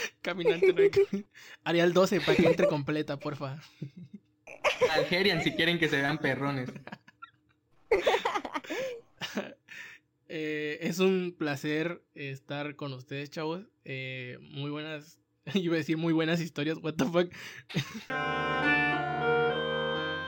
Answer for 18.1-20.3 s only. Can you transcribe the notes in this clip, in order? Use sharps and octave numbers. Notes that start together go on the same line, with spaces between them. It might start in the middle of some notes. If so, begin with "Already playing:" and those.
Already playing: D3 C4
D#2
D3 D4
F4
D#2
A#4
D#3 C5
F2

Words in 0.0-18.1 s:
Caminante no hay camino. Arial 12 para que entre completa, porfa. Algerian si quieren que se vean perrones. Eh, es un placer estar con ustedes, chavos. Eh, muy buenas. Iba a decir muy buenas historias, what the fuck.